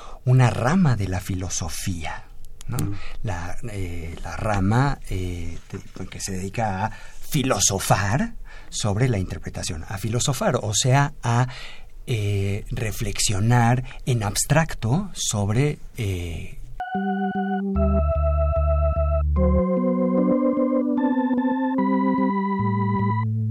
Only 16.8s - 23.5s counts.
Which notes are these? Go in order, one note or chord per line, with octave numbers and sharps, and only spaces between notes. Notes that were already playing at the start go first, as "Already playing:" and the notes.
Already playing: F#5
G3
G3
D2 E5
D2
D2
D2
F#3 C5
B3
D4
B3
C4 A5
C4 A5
G3 B5
G3
A2
A2